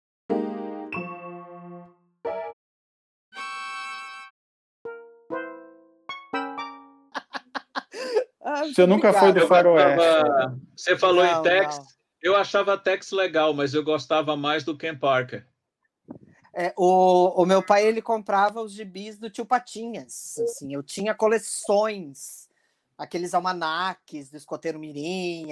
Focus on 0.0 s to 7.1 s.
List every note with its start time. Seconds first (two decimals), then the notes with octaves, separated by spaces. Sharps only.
0.29 G#3 A#3 D#4 G4
0.92 F3 C#6 E7
2.25 A#4 D5 E5 G#5
3.33 G5 C#6 E6
4.85 A#4
5.30 E4 B4 C5
6.09 C#6
6.33 C#4 A#4 G5 B5 E6
6.58 A#5 D6